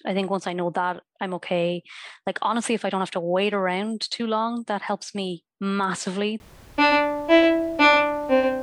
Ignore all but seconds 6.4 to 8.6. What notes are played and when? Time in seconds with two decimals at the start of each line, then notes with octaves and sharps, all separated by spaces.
6.79 D4
7.29 E4
7.80 D4
8.29 C4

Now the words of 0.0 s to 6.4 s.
I think once I know that, I'm okay. Like honestly, if I don't have to wait around too long, that helps me massively.